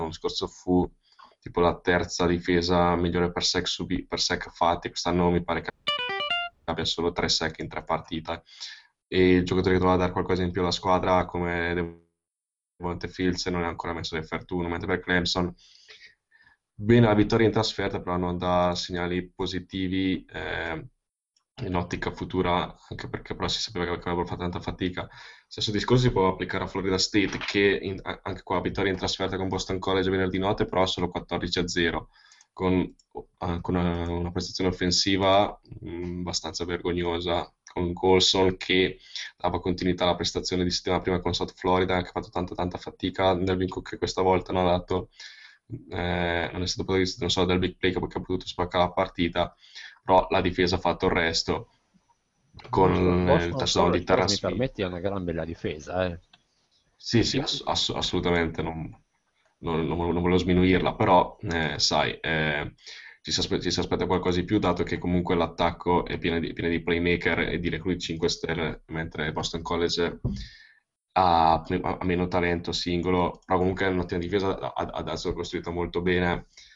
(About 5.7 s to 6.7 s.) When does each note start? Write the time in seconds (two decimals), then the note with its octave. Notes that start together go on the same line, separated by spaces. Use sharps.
5.88 D5
5.99 B4
6.09 G4
6.20 D5
6.30 F5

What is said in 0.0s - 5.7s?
L'anno scorso fu tipo la terza difesa migliore per sec, subi, per sec fatti, quest'anno mi pare che